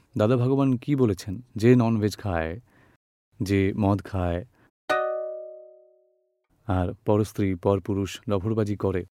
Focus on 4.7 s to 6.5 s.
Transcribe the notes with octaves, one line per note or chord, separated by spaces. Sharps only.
F#4 D5 D#5